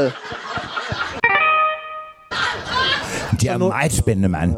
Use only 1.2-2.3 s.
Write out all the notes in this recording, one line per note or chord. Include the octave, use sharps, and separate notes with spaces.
A#4
G4
D5
D#5